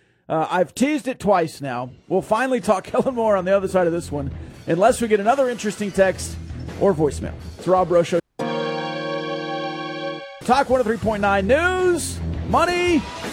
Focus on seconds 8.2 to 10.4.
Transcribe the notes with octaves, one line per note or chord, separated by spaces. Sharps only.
D#3 F3 A#3 C#5 G5 C#6